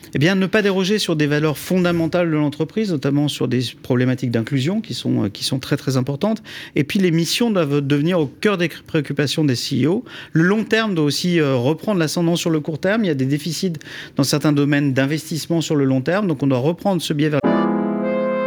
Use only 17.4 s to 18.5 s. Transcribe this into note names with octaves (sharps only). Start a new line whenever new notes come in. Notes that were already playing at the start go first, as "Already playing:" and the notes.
F3 G#3 B3 E4 G#4 D5
C5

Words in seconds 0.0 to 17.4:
Eh bien ne pas déroger sur des valeurs fondamentales de l'entreprise, notamment sur des problématiques d'inclusion qui sont, euh, qui sont très très importantes. Et puis les missions doivent devenir au cœur des préoccupations des CEO. Le long terme doit aussi euh, reprendre l'ascendant sur le court terme. Il y a des déficits dans certains domaines d'investissement sur le long terme, donc on doit reprendre ce biais vers